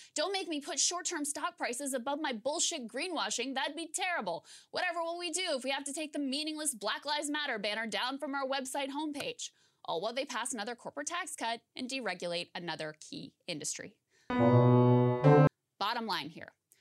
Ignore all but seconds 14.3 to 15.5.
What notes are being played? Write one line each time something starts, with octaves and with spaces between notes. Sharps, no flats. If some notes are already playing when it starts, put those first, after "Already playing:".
Already playing: B3
A#2
B2
D3 C4